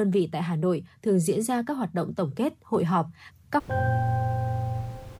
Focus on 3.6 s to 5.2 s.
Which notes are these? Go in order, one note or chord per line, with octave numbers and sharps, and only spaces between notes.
F#2 A#2 C5 G5 G6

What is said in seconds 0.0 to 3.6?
đơn vị tại Hà Nội thường diễn ra các hoạt động tổng kết, hội họp. Các